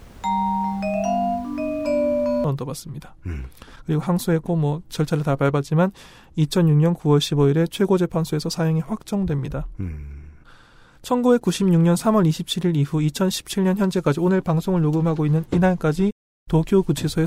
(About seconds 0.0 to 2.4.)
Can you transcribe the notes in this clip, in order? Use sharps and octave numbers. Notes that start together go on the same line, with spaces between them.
G3 A#5
G3
D#5
E5
B3 F5
D4
D#5
B3 D5
B3